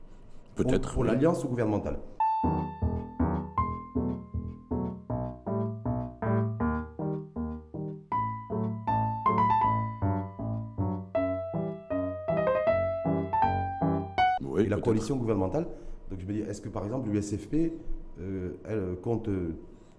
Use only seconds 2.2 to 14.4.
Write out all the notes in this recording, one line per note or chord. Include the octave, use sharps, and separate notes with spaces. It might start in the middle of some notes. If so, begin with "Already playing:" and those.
Already playing: A5
E2 D#3 F#3
E1
E2 D#3 F#3
E1 C6
E2 B2 F#3 A3
E1
E2 B2 F#3 A3
B1
A2 G3
B1
A2 G3
D#2
D#3 G3
D#2
D#3 G3
A1 B5
A2 F#3 A3
A1 A5
A2 F#3 A3 C6
B5
A5
A1 B5
G2 F#3
A1
G2 F#3
F#2 E5
E3 G3
F#2 D#5
E3 G3 E5
D#5
C5
D#5
F#1 E5
F#2 E3 G3
A5
F#1 G5
F#2 E3 G3
F#5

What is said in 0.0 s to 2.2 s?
Peut-être. Pour, l'alliance gouvernementale